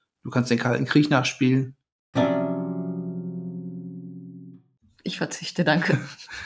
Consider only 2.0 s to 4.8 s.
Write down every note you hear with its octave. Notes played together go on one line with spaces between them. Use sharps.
C3 F3 F#3 C#4 D5 E5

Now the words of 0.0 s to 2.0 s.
Du kannst den Kalten Krieg nachspielen.